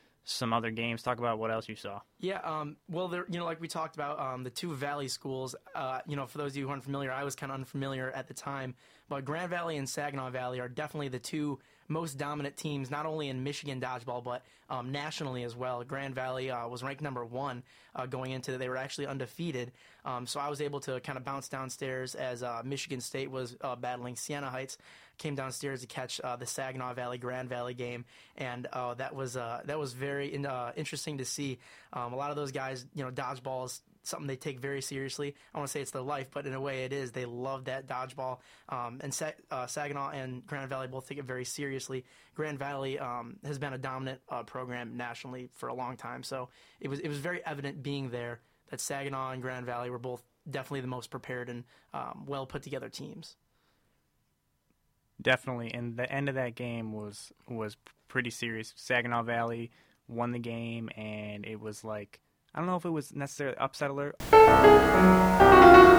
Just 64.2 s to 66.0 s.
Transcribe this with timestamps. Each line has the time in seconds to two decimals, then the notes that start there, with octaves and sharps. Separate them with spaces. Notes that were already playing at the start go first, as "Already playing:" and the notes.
64.33 A4
64.47 C2
64.64 G#4
64.94 F#3
65.40 C2 G4
65.52 F#4
65.62 F4
65.74 F#4